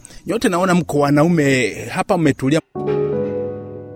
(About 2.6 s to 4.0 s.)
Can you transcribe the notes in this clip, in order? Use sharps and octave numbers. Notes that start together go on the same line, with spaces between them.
D2 D3 G#3 D4 F#4
G#4
G#2 G#3 D4 B4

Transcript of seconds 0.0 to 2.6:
Nyote naona mko wanaume hapa, mmetulia